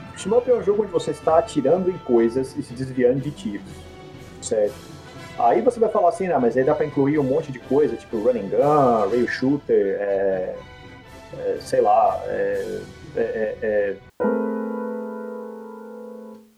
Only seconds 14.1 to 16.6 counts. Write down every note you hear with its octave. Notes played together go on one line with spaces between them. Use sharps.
A3 C4 G#4 A#4 B4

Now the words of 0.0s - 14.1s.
Shmup é um jogo onde você está atirando em coisas e se desviando de tiros, certo? Aí você vai falar assim, ah, mas aí dá pra incluir um monte de coisa, tipo running gun, rail shooter, é, é, sei lá, é, é, é, é,